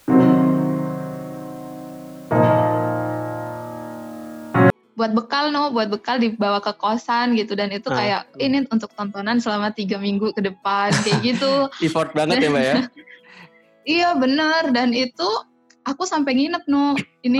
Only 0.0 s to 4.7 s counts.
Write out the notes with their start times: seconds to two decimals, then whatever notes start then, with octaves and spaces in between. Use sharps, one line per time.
0.08 C3 D#3 F#3 C4
2.31 A#2 F3 A#3 D#4
4.54 A#2 F#3 C#4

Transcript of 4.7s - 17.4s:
buat bekal no, buat bekal dibawa ke kosan gitu dan itu kayak ah. ini untuk tontonan selama tiga minggu ke depan kayak gitu. Effort banget ya mbak ya. Iya benar dan itu aku sampai nginep no ini.